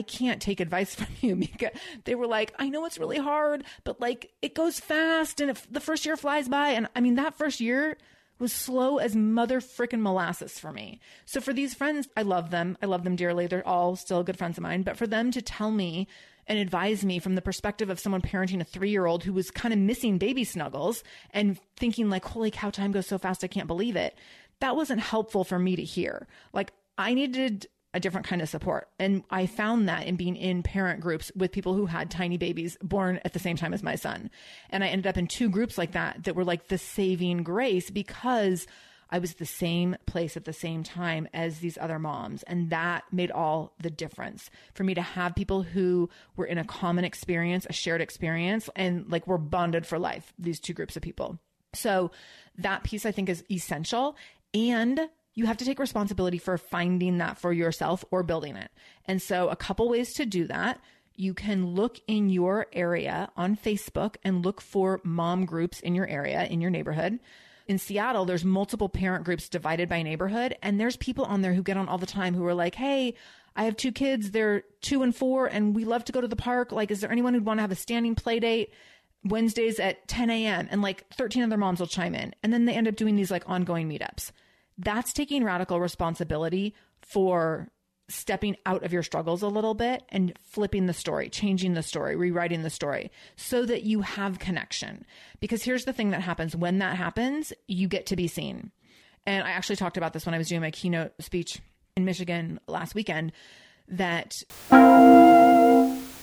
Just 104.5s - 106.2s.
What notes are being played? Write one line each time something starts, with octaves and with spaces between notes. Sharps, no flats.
C4 E4 A#4 F5